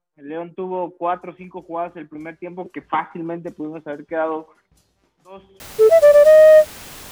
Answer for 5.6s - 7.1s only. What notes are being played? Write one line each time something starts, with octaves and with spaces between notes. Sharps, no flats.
A4
E5
D5
D5
D#5